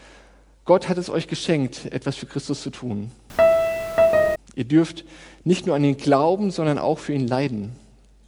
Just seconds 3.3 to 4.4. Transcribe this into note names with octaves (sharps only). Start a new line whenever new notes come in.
E5
E5
D#5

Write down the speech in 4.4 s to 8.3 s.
Ihr dürft nicht nur an ihn glauben, sondern auch für ihn leiden.